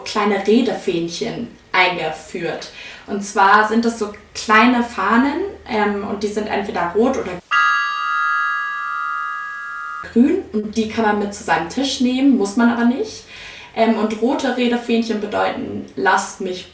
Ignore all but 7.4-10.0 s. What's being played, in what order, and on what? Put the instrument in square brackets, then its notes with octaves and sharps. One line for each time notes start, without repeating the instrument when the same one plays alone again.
[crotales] D6 D#6 F6 G#6 B6 F7